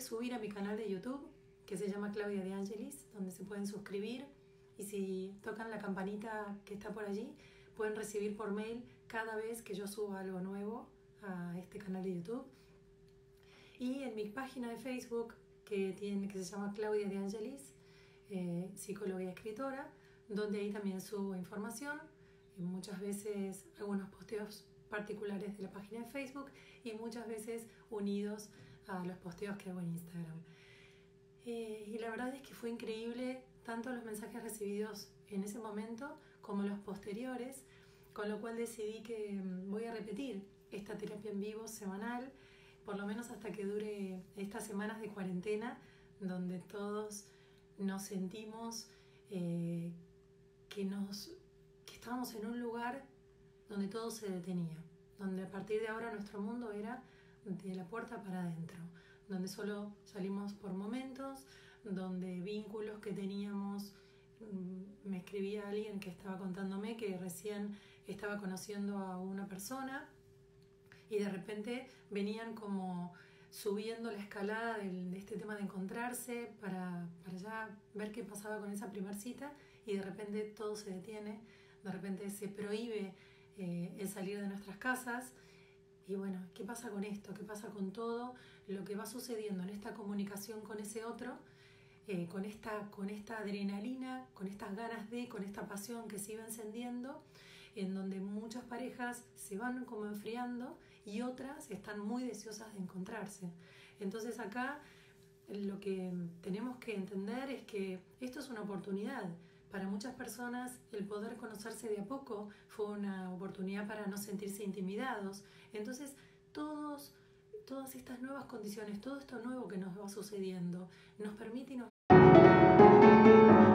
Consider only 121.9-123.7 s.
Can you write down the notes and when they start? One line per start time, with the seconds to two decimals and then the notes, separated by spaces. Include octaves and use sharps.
122.10 E1 D2 C#3 E3 F#3 F#4
122.35 E4
122.44 F#3 F#4
122.79 C#2 B2 F#3 G#3 G#4
123.02 A3 A4
123.25 A3 A4
123.48 A1 G#2 F#3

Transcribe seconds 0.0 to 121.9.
subir a mi canal de YouTube, que se llama Claudia de Angelis, donde se pueden suscribir y si tocan la campanita que está por allí, pueden recibir por mail cada vez que yo suba algo nuevo a este canal de YouTube. Y en mi página de Facebook, que, tiene, que se llama Claudia de Angelis, eh, psicóloga y escritora, donde ahí también subo información y muchas veces algunos posteos particulares de la página de Facebook y muchas veces unidos a los posteos que hago en Instagram. Eh, y la verdad es que fue increíble tanto los mensajes recibidos en ese momento como los posteriores, con lo cual decidí que mm, voy a repetir esta terapia en vivo semanal, por lo menos hasta que dure estas semanas de cuarentena, donde todos nos sentimos eh, que, nos, que estábamos en un lugar donde todo se detenía, donde a partir de ahora nuestro mundo era de la puerta para adentro, donde solo salimos por momentos, donde vínculos que teníamos, me escribía alguien que estaba contándome que recién estaba conociendo a una persona y de repente venían como subiendo la escalada de este tema de encontrarse para, para ya ver qué pasaba con esa primera cita y de repente todo se detiene, de repente se prohíbe eh, el salir de nuestras casas y bueno, ¿qué pasa con esto? ¿Qué pasa con todo lo que va sucediendo en esta comunicación con ese otro? Eh, con, esta, con esta adrenalina, con estas ganas de, con esta pasión que se iba encendiendo, en donde muchas parejas se van como enfriando y otras están muy deseosas de encontrarse. Entonces acá lo que tenemos que entender es que esto es una oportunidad. Para muchas personas el poder conocerse de a poco fue una oportunidad para no sentirse intimidados. Entonces todos, todas estas nuevas condiciones, todo esto nuevo que nos va sucediendo, nos permite y nos